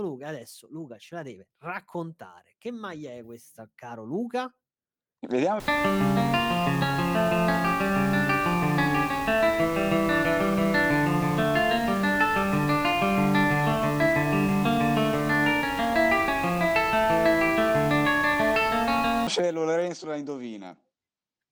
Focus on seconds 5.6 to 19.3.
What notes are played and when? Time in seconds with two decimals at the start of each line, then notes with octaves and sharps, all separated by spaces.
5.68 D4
5.84 G3
6.00 C#3
6.17 A#3
6.34 F4
6.50 F3
6.67 C#3
6.82 C#4
6.98 F3
7.15 A3
7.31 F3
7.48 C#4
7.64 G4
7.80 G3
7.96 C#3
8.13 D4
8.29 G4
8.46 F3
8.62 D3
8.78 C#4
8.94 G4
9.10 C#4
9.28 A3
9.43 E4
9.60 E3
9.76 G3
9.92 E3
10.09 D4
10.25 E3
10.40 G3
10.58 E3
10.74 D4
10.90 D3
11.06 F3
11.22 D3
11.38 A3
11.55 F4
11.71 A#3
11.88 G3
12.03 D4
12.21 A4
12.36 G3
12.53 D3
12.69 D4
12.85 F4
13.02 G3
13.18 D3
13.35 D4
13.50 D3
13.67 A3
13.83 D3
14.00 E4
14.16 D3
14.33 G3
14.49 D3
14.65 A#3
14.80 D3
14.97 A3
15.13 D3
15.29 D4
15.46 A#4
15.63 C#4
15.79 A#3
15.96 E4
16.11 G4
16.28 C#4
16.44 F3
16.61 E4
16.76 A4
16.93 A3
17.10 E3
17.26 E4
17.41 G4
17.58 A3
17.75 D3
17.91 D4
18.06 C#5
18.24 D4
18.40 A3
18.56 A4
18.72 A#3
18.88 C#4
19.04 A#3